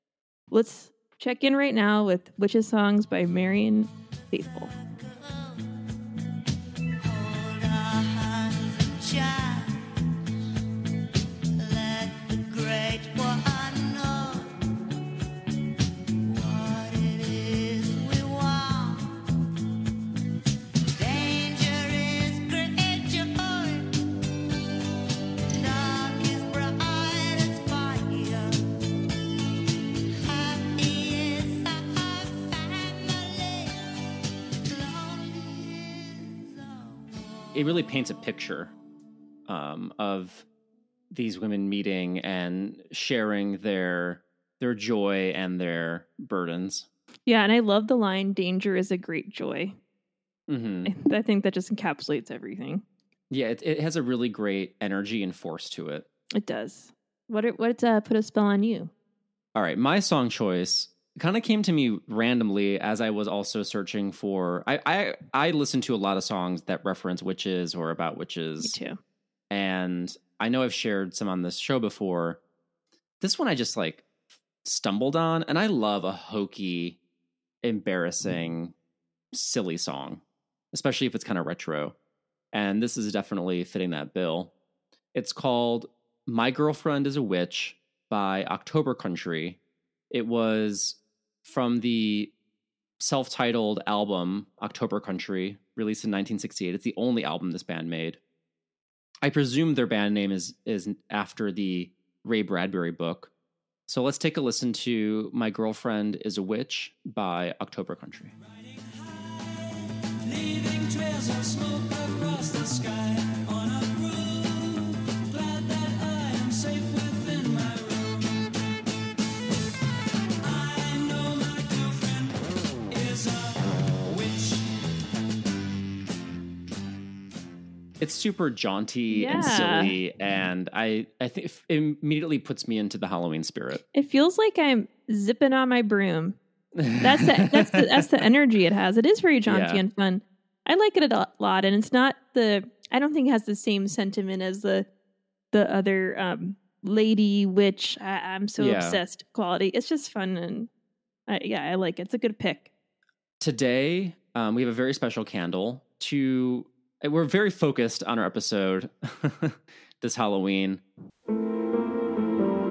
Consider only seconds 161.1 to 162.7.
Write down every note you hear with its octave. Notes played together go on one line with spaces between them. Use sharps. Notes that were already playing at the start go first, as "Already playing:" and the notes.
F3 A3 C4 E4 A#4
A#3
A3
G3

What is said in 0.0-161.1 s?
let's check in right now with Witches Songs by Marianne Faithfull. It really paints a picture um, of these women meeting and sharing their their joy and their burdens. Yeah, and I love the line "Danger is a great joy." hmm I, think that just encapsulates everything. Yeah, it, it has a really great energy and force to it. It does. What it- what uh, put a spell on you? All right, my song choice kind of came to me randomly as I was also searching for. I I I listen to a lot of songs that reference witches or about Me witches, too. and I know I've shared some on this show before. This one I just like stumbled on, and I love a hokey, embarrassing, silly song, especially if it's kind of retro. And this is definitely fitting that bill. It's called My Girlfriend is a Witch by October Country. It was from the self titled album October Country, released in 1968. It's the only album this band made. I presume their band name is is after the Ray Bradbury book. So let's take a listen to My Girlfriend is a Witch by October Country. Leaving trails of smoke across the sky It's super jaunty and silly, and I I think it immediately puts me into the Halloween spirit. It feels like I'm zipping on my broom. That's the that's the that's the energy it has. It is very jaunty Yeah. and fun. I like it a lot, and it's not the. I don't think it has the same sentiment as the the other um, lady witch. I, I'm so Yeah. obsessed quality. It's just fun and I, yeah, I like it. It's a good pick. Today, um, we have a very special candle to. We're very focused on our episode this Halloween,